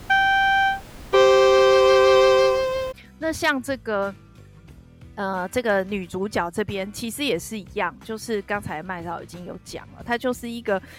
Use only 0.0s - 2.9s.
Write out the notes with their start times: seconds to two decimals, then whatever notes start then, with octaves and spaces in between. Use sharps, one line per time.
0.10 G5
1.14 G4 C5